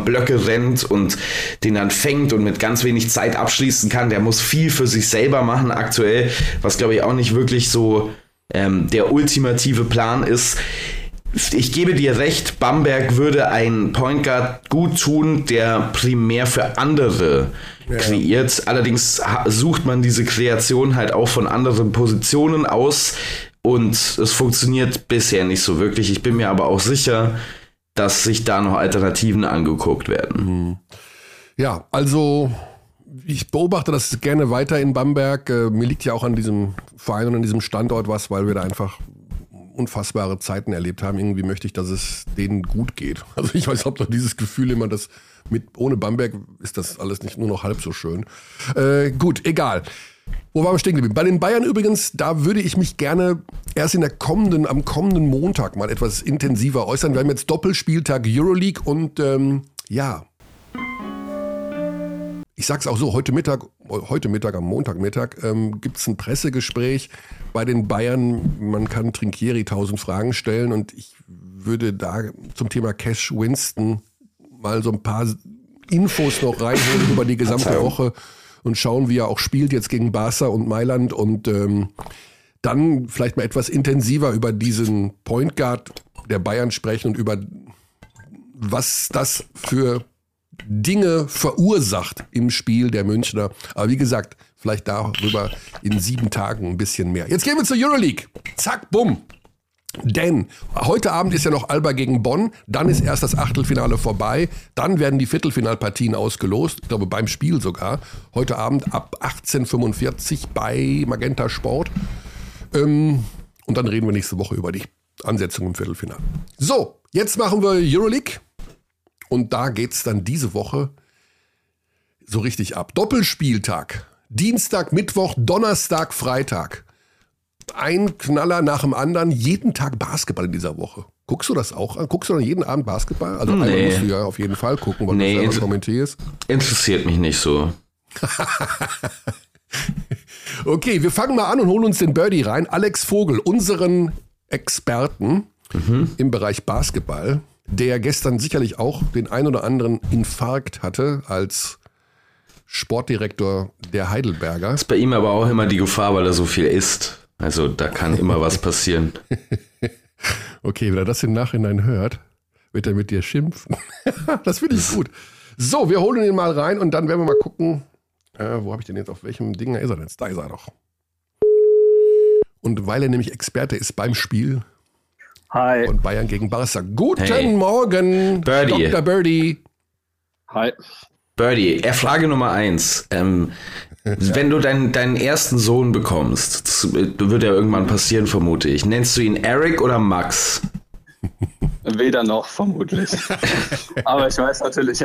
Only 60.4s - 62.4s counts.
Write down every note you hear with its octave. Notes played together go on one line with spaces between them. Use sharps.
B3 C6
G#3 C#4 F#4
D5
F3 D4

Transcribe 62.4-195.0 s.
ich sag's auch so, heute Mittag, heute Mittag, am Montagmittag, ähm, gibt's ein Pressegespräch bei den Bayern. Man kann Trinkieri tausend Fragen stellen und ich würde da zum Thema Cash Winston mal so ein paar Infos noch reinholen über die gesamte Woche und schauen, wie er auch spielt jetzt gegen Barca und Mailand und ähm, dann vielleicht mal etwas intensiver über diesen Point Guard der Bayern sprechen und über was das für Dinge verursacht im Spiel der Münchner. Aber wie gesagt, vielleicht darüber in sieben Tagen ein bisschen mehr. Jetzt gehen wir zur Euroleague. Zack, bumm. Denn heute Abend ist ja noch Alba gegen Bonn, dann ist erst das Achtelfinale vorbei, dann werden die Viertelfinalpartien ausgelost, ich glaube beim Spiel sogar. Heute Abend ab 18.45 bei Magenta Sport. Ähm, und dann reden wir nächste Woche über die Ansetzung im Viertelfinale. So, jetzt machen wir Euroleague. Und da geht's dann diese Woche so richtig ab. Doppelspieltag. Dienstag, Mittwoch, Donnerstag, Freitag. Ein Knaller nach dem anderen, jeden Tag Basketball in dieser Woche. Guckst du das auch an? Guckst du dann jeden Abend Basketball? Also nee. einmal musst du ja auf jeden Fall gucken, weil nee, du selber kommentierst. Interessiert mich nicht so. okay, wir fangen mal an und holen uns den Birdie rein. Alex Vogel, unseren Experten mhm. im Bereich Basketball der gestern sicherlich auch den ein oder anderen Infarkt hatte als Sportdirektor der Heidelberger. Ist bei ihm aber auch immer die Gefahr, weil er so viel isst. Also da kann immer was passieren. okay, wenn er das im Nachhinein hört, wird er mit dir schimpfen. das finde ich gut. So, wir holen ihn mal rein und dann werden wir mal gucken, äh, wo habe ich denn jetzt, auf welchem Ding ist er denn? Da ist er doch. Und weil er nämlich Experte ist beim Spiel, Hi. Und Bayern gegen Barca. Guten hey. Morgen, Birdie. Dr. Birdie. Hi. Birdie, Frage Nummer eins. Ähm. Wenn du deinen, deinen ersten Sohn bekommst, das wird ja irgendwann passieren, vermute ich. Nennst du ihn Eric oder Max? Weder noch, vermutlich. Aber ich weiß natürlich,